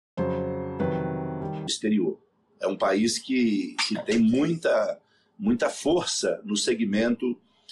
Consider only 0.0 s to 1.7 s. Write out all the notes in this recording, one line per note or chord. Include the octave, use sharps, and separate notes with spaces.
F2 C#3 F#3 C5
F2 C3 D#3 F#3 B4
D#3 G3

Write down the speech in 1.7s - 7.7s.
exterior. É um país que, que tem muita, muita força no segmento